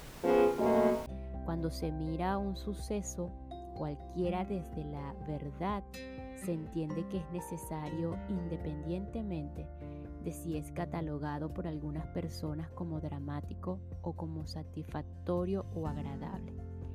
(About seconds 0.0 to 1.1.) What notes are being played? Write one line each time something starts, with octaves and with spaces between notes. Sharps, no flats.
F3 B3 C#4 G#4
F#2 B2 A3 A#3 F#4 D#5